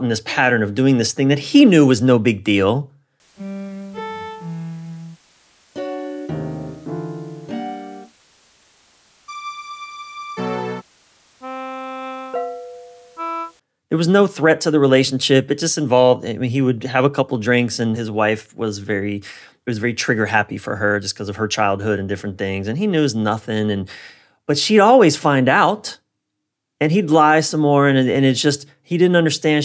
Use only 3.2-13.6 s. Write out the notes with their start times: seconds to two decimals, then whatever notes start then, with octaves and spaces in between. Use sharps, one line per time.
3.38 G3
3.96 A4
4.38 E3
5.76 D4 F#4 C#5
6.29 D#2 A2 C3 D#3
6.86 D3 E3 F4
7.49 G3 A#3 D4 F#5
9.28 D6
10.37 B2 F#3 A4
11.43 C4
12.34 B4 F5
13.18 E4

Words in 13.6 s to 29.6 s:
there was no threat to the relationship. It just involved. I mean, he would have a couple drinks, and his wife was very, it was very trigger happy for her just because of her childhood and different things. And he knew nothing, and but she'd always find out, and he'd lie some more, and and it's just he didn't understand.